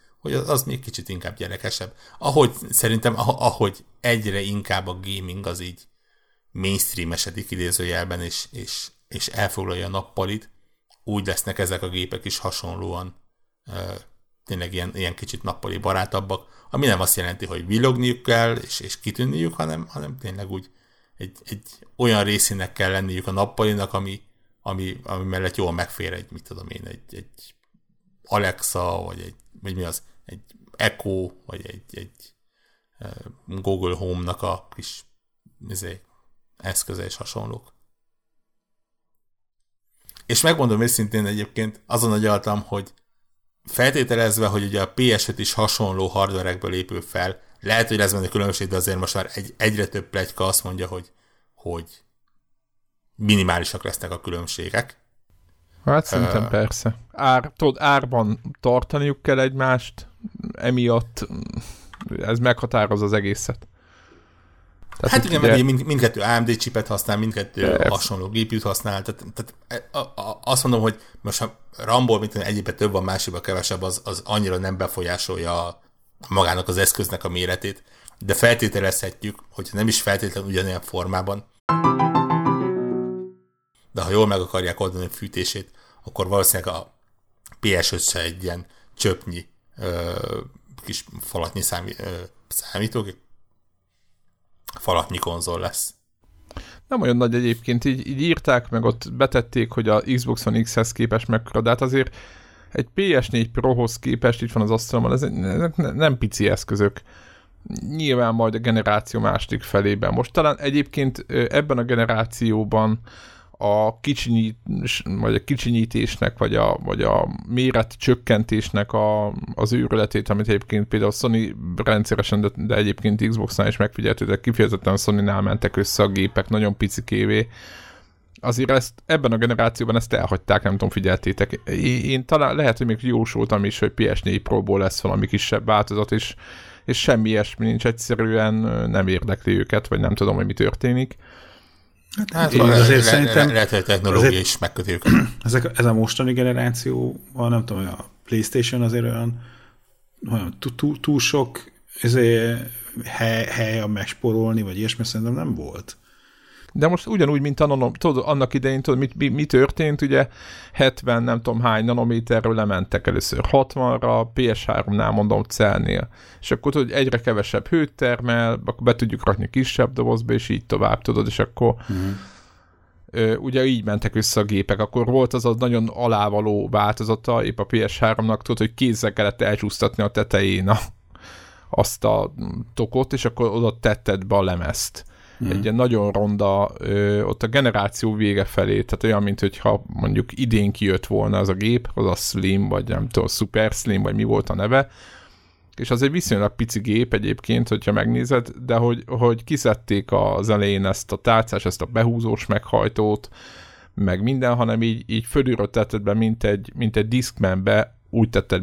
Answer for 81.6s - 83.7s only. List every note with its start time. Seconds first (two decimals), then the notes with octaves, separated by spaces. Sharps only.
81.69 E3 C6 E6
81.84 C3 B5 D6
81.99 E3 G5 B5
82.15 C3 A5 C6
82.30 E3 A5 C6
82.45 C3 B5 D6
82.61 F#3
82.76 B2
82.91 F#3